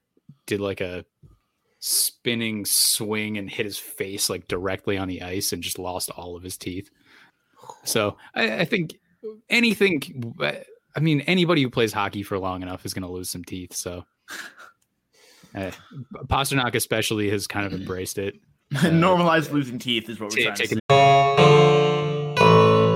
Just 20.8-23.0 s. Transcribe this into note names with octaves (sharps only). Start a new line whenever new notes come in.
C#3
D3 F3
A1 B4